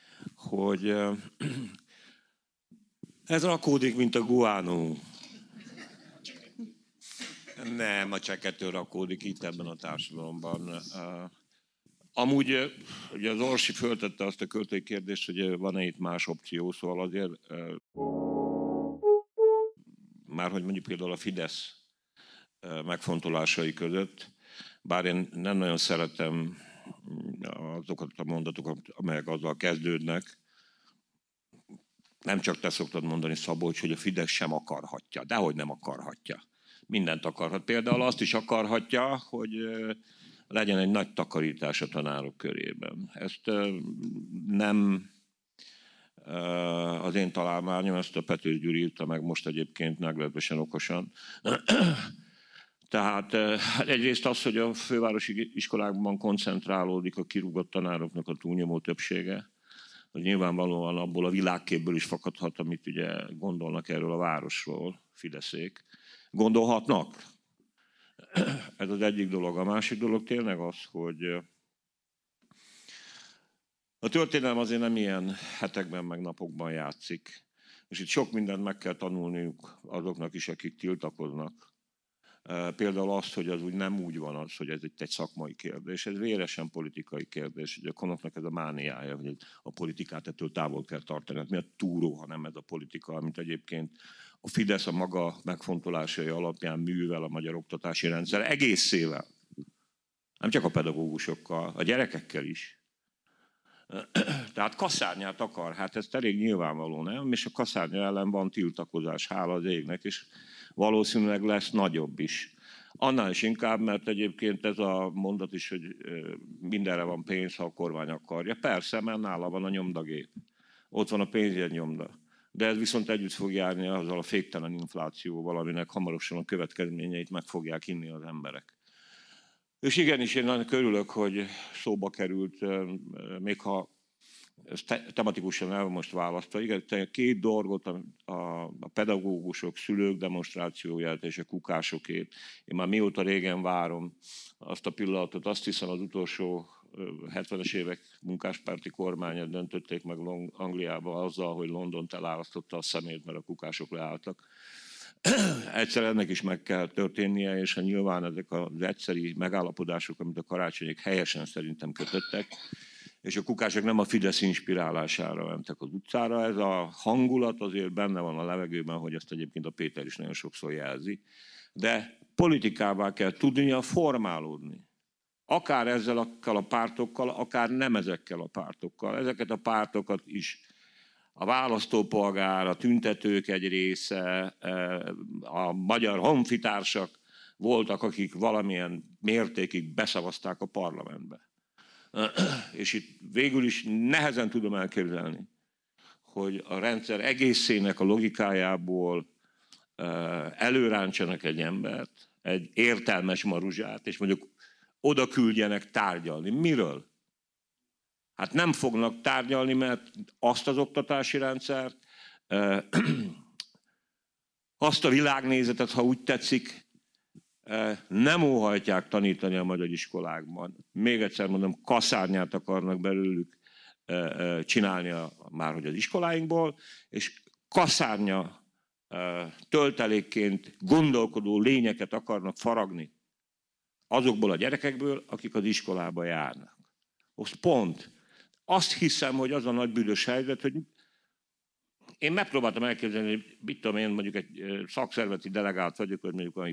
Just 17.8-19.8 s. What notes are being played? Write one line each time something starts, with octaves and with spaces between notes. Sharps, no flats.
D#2 D#3 F#3 A3 C#4 G#4
G#4
F#4
G#4
A4